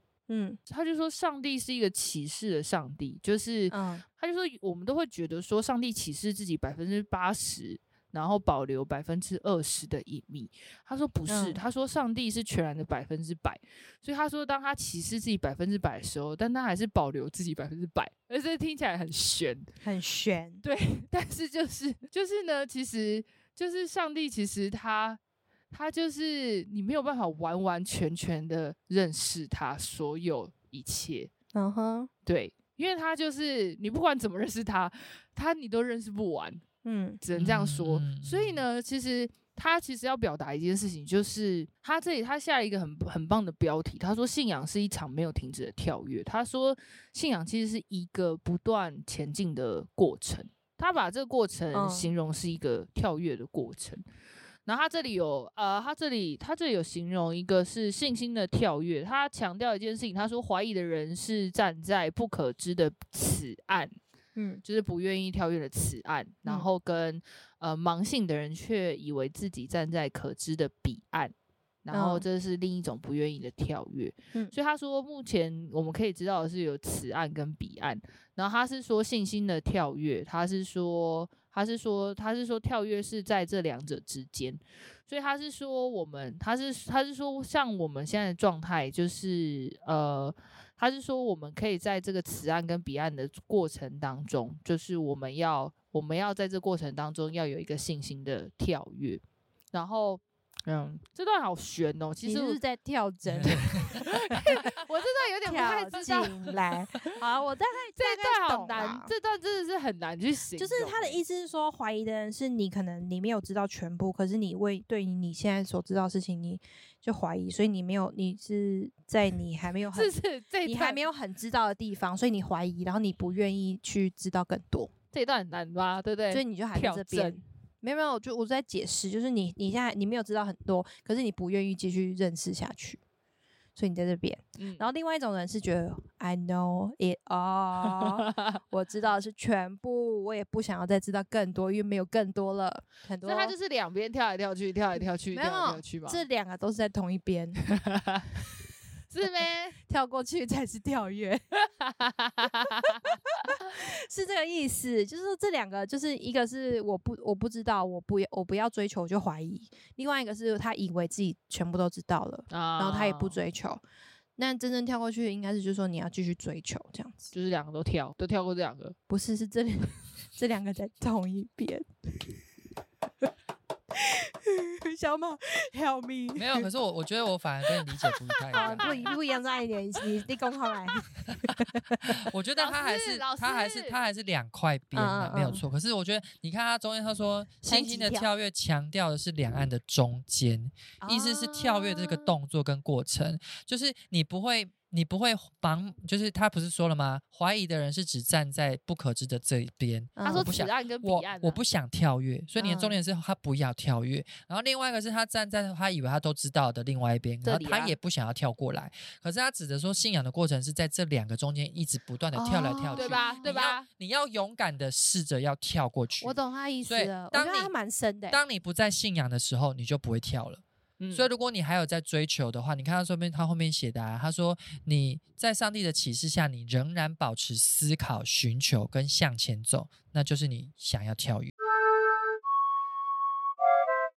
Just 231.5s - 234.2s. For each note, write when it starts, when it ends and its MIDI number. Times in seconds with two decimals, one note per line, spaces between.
231.60 232.34 69
231.60 232.34 88
231.60 232.34 91
232.43 233.51 85
233.60 233.83 73
233.60 233.83 77
233.60 233.83 78
233.60 233.83 86
233.85 234.03 72
233.85 234.03 76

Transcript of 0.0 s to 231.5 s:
嗯，他就说上帝是一个启示的上帝，就是，嗯，他就说我们都会觉得说上帝启示自己百分之八十，然后保留百分之二十的隐秘。他说不是，嗯，他说上帝是全然的百分之百，所以他说当他启示自己百分之百的时候，但他还是保留自己百分之百，而且听起来很悬，很悬，对，但是就是就是呢，其实就是上帝，其实他。他就是你没有办法完完全全的认识他所有一切，嗯哼、uh，huh. 对，因为他就是你不管怎么认识他，他你都认识不完，嗯，只能这样说。嗯、所以呢，其实他其实要表达一件事情，就是他这里他下一个很很棒的标题，他说信仰是一场没有停止的跳跃。他说信仰其实是一个不断前进的过程，他把这个过程形容是一个跳跃的过程。Uh. 然后他这里有，呃，他这里他这里有形容一个是信心的跳跃。他强调一件事情，他说怀疑的人是站在不可知的此岸，嗯，就是不愿意跳跃的此岸，然后跟呃盲信的人却以为自己站在可知的彼岸。然后这是另一种不愿意的跳跃，嗯，所以他说目前我们可以知道的是有此岸跟彼岸，然后他是说信心的跳跃，他是说他是说他是说跳跃是在这两者之间，所以他是说我们他是他是说像我们现在的状态就是呃，他是说我们可以在这个此岸跟彼岸的过程当中，就是我们要我们要在这过程当中要有一个信心的跳跃。然后。嗯，这段好悬哦。其实我是在跳针， 我这段有点不太知道。进来，好，我大概这段好难，这段真的是很难去形容。就是他的意思是说，怀疑的人是你，可能你没有知道全部，可是你为对于你现在所知道的事情，你就怀疑，所以你没有，你是在你还没有很，是是，你还没有很知道的地方，所以你怀疑，然后你不愿意去知道更多。这一段很难吧？对不对？所以你就还在这边。没有没有，就我在解释，就是你你现在你没有知道很多，可是你不愿意继续认识下去，所以你在这边。嗯，然后另外一种人是觉得 I know it all，我知道的是全部，我也不想要再知道更多，因为没有更多了。很多，所以他就是两边跳来跳去，跳来跳去，跳来跳去嘛。这两个都是在同一边。是呗 跳过去才是跳跃，是这个意思。就是说这两个，就是一个是我不我不知道，我不我不要追求我就怀疑；另外一个是他以为自己全部都知道了，然后他也不追求。那真正跳过去，应该是就是说你要继续追求这样子。就是两个都跳，都跳过这两个，不是是这里这两个在同一边。小马，help me！没有，可是我我觉得我反而跟你理解不太一样，不一不一样在一点，你你公开来。我觉得他还是他还是他还是两块边的，没有错。可是我觉得你看他中间，他说星星的跳跃强调的是两岸的中间，意思是跳跃这个动作跟过程，就是你不会。你不会盲，就是他不是说了吗？怀疑的人是只站在不可知的这一边。他说此岸跟彼岸，我我不想跳跃，所以你的重点是他不要跳跃。然后另外一个是他站在他以为他都知道的另外一边，然后他也不想要跳过来。可是他指的说信仰的过程是在这两个中间一直不断的跳来跳去，对吧？对吧？你要勇敢的试着要跳过去。我懂他意思了，当你蛮深的。当你不在信仰的时候，你就不会跳了。嗯、所以，如果你还有在追求的话，你看他后面，他后面写的，啊，他说你在上帝的启示下，你仍然保持思考、寻求跟向前走，那就是你想要跳跃。